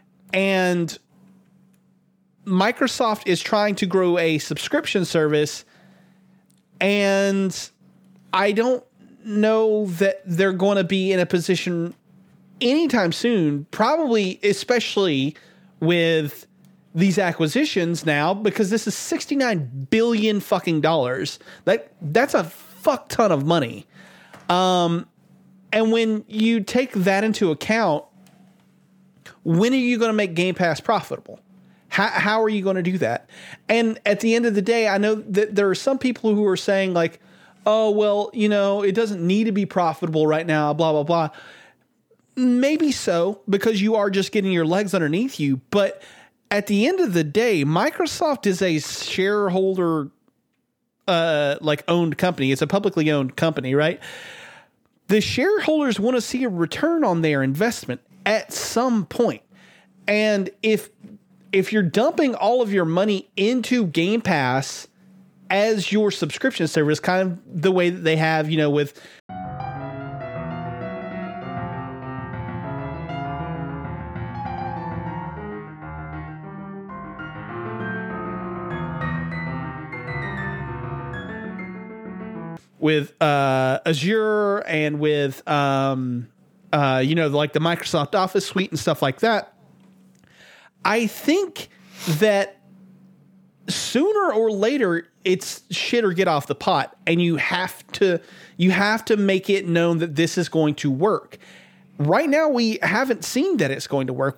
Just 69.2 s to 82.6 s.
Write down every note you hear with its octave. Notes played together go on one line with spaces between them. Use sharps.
F#2 F#5
F#1
F#1 G5
C#3 E5
C#3
F5
F#1
B2 E5
E2
B2 F5
B2
F#3 E5
F#3
E5
F#3
F#3 F5
C3 F5
F2
C3
C3
C3
F2
F2
F2
C#3 E5
D#2 E5
E3 E5
C#3 F5
D#2
E3
C#3
D#2
F2
F2
F2
F2 G#5
F2 G5
F2 G5
G#5
E3 A5
F2
D#3 A#5
D#2
G#3
D#3
D#3
D#2
D#2
D#3
D#3
G3
G3
G3
G#1 C6
D#3
D#3 F6
G#2
A#2
A3
F#3 G6
A3
A#1
F#3
A#2
A#1
E2 G#6
F#1
E2 A#6
E2
E2 B6
C3
D#3
D#3
B2 C7
C#2 B6
G3 A#6
C#2 A6
C#2
B2
C#2
B2
F#2 G#6
A3 A6
F#3
F#3 C7
A3
A3
F#3
A3
E3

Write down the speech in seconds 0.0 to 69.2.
and Microsoft is trying to grow a subscription service and I don't know that they're going to be in a position anytime soon, probably especially with these acquisitions now because this is 69 billion fucking dollars. That that's a fuck ton of money. Um and when you take that into account, when are you going to make Game Pass profitable? How, how are you going to do that? And at the end of the day, I know that there are some people who are saying, like, oh, well, you know, it doesn't need to be profitable right now, blah, blah, blah. Maybe so, because you are just getting your legs underneath you. But at the end of the day, Microsoft is a shareholder uh like owned company. It's a publicly owned company, right? The shareholders want to see a return on their investment at some point. And if if you're dumping all of your money into Game Pass as your subscription service, kind of the way that they have, you know, with